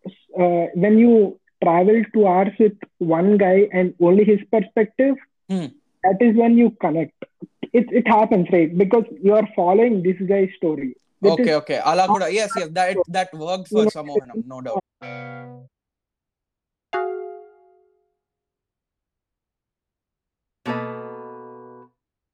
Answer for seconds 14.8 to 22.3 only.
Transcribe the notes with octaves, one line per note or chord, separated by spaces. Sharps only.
C3 B3 G4 C#5 D5 F5 G5
F#4 G#4 F5
B2 A#3 A4 B4 D#5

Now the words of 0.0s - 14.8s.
uh, when you travel two hours with one guy and only his perspective Hmm. that is when you connect it, it happens right because you are following this guy's story That okay is- okay అలా కూడా yes yes that that worked for Samohanam no doubt